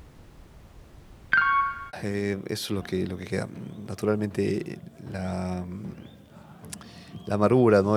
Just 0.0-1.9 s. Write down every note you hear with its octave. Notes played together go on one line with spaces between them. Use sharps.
C#6 F6 G6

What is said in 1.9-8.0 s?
Eh, eso es lo que, lo que queda. Naturalmente, la, la amargura ¿no?